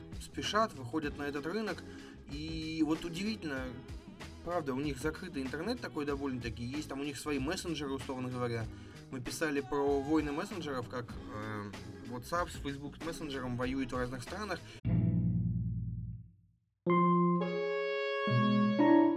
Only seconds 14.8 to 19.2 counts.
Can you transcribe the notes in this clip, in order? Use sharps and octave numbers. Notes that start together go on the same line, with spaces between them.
A#1 G2 E3 F3
F3 C6
G#4 C#5
B2 G#3
D4 E4 A#5